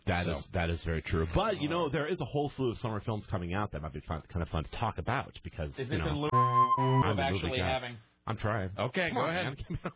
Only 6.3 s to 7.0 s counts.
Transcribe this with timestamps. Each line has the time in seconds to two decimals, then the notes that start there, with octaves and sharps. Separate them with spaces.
6.32 B2 C6
6.77 C3 B5